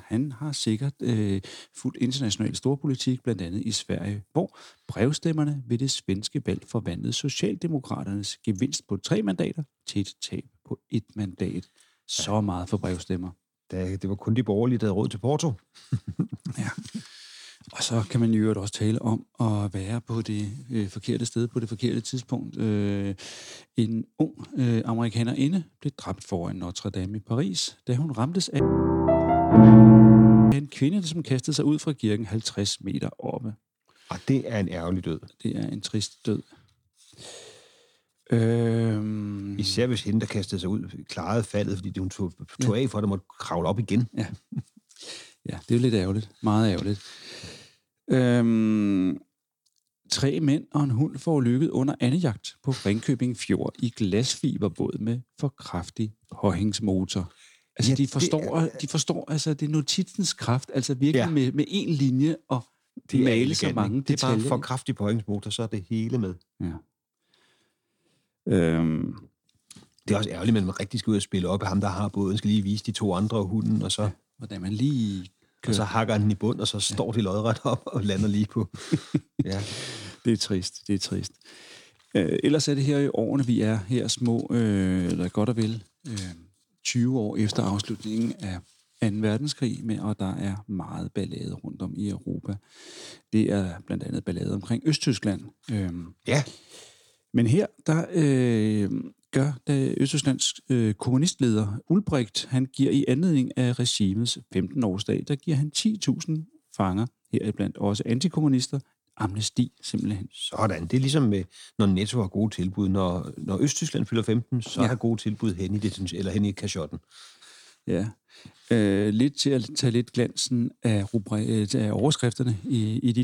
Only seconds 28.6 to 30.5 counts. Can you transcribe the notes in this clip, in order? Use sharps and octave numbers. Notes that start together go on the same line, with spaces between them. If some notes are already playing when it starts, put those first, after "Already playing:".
Already playing: E2 C3 E3 G3
E5
F5
B1 A2 E3 A3